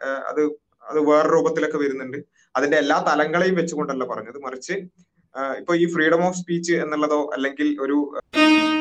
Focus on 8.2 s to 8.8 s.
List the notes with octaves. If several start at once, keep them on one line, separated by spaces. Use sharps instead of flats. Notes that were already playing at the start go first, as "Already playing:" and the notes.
D#4